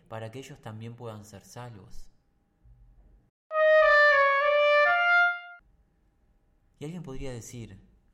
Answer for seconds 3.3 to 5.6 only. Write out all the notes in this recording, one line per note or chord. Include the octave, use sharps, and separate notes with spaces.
D#5
D5
C#5
D5
F5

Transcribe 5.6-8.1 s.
Y alguien podría decir,